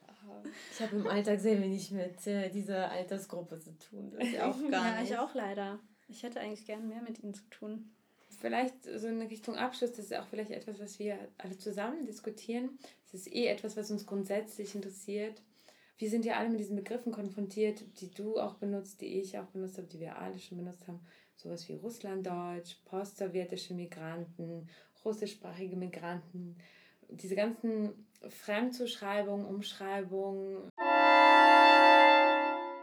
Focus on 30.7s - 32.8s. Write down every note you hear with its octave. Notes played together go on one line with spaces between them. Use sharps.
C#4 D#4 F4 F5 A5 B5